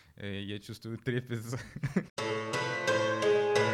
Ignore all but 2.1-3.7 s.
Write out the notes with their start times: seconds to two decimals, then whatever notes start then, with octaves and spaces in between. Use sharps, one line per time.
2.18 A2 A4
2.53 F3 A3 B4
2.87 A2 C5
3.22 G#3
3.56 A2 B4